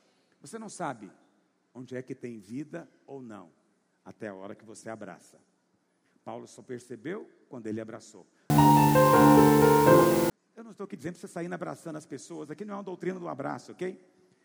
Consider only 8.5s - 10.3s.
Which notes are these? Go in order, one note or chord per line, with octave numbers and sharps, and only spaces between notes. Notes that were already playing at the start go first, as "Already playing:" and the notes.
Already playing: D2 D3
A#5
A5
C5
D2 D3 A#4
A4
A#4
F1 F2 E3 C5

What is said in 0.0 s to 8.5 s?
Você não sabe onde é que tem vida ou não, até a hora que você abraça. Paulo só percebeu quando ele abraçou.